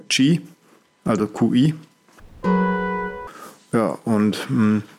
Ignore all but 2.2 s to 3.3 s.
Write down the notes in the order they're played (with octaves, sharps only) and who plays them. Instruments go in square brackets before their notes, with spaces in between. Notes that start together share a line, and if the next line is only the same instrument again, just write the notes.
[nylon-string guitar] F#3 G#4 A#4 [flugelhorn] B4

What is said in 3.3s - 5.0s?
Ja, und mh,